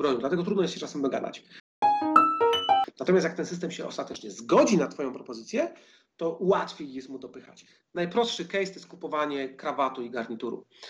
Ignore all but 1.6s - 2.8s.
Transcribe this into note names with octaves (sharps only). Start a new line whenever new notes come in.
G#5
D#4
E6
A#4
F#7
G5